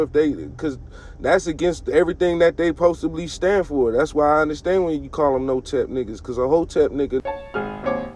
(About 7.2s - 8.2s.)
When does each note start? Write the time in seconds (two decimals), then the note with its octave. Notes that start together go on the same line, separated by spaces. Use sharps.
7.25 C#5 A5
7.54 G#1 G#4 F6
7.83 G#1 D#2 C4 C#5 D6